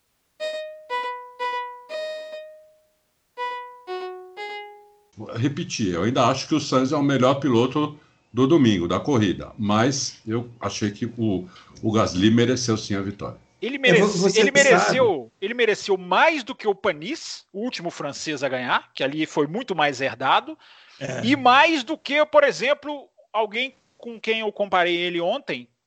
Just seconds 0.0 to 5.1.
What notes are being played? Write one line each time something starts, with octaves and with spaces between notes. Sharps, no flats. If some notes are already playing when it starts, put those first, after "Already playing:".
D#5
B4
B4
D#5
B4
F#4
G#4